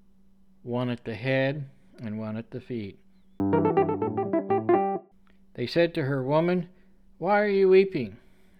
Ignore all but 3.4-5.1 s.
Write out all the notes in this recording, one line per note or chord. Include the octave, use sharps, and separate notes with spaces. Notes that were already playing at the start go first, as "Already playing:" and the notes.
Already playing: G2
E3 A#4
A4
G2 G4
A4
A2 A4
G4
G3
E4
A2 G4
F4
G3 G4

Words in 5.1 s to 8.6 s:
They said to her, Woman, why are you weeping?